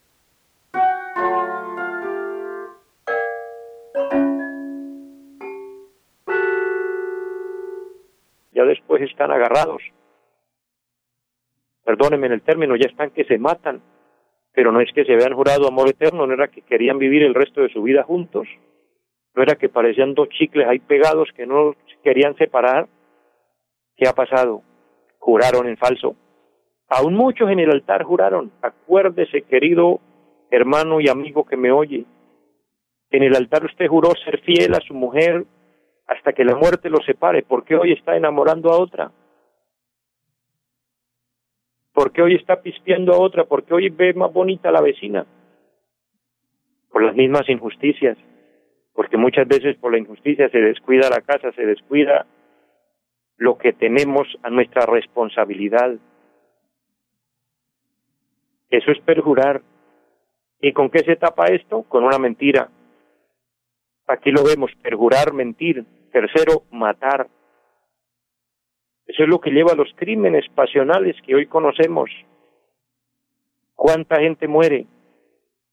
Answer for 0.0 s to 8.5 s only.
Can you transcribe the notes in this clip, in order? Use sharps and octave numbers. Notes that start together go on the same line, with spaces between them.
F#4 F#5 G5
F#3 A3 F4
F5
G4
A#4 D5 F5 G5 D6
C#5 A#5 B5 C#6
C#4 F4 C#5 E5 A5 B5
D#5
G4 A5
F#4 G4 A4 A5 F#6 B6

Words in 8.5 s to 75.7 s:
ya después están agarrados. Perdónenme en el término, ya están que se matan, pero no es que se habían jurado amor eterno, no era que querían vivir el resto de su vida juntos, no era que parecían dos chicles ahí pegados que no querían separar. ¿Qué ha pasado? Juraron en falso. Aún muchos en el altar juraron. Acuérdese, querido hermano y amigo que me oye, en el altar usted juró ser fiel a su mujer hasta que la muerte lo separe. ¿Por qué hoy está enamorando a otra? ¿Por qué hoy está pispiando a otra? ¿Por qué hoy ve más bonita a la vecina? Por las mismas injusticias. Porque muchas veces por la injusticia se descuida la casa, se descuida lo que tenemos a nuestra responsabilidad. Eso es perjurar. ¿Y con qué se tapa esto? Con una mentira. Aquí lo vemos, perjurar, mentir. Tercero, matar. Eso es lo que lleva a los crímenes pasionales que hoy conocemos. ¿Cuánta gente muere